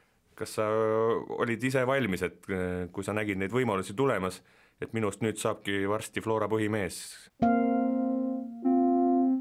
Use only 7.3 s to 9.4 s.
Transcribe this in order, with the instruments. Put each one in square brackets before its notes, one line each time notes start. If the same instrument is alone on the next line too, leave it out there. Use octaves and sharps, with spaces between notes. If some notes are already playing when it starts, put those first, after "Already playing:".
[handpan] A#3 F5 [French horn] C4
[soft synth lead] C4 [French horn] F4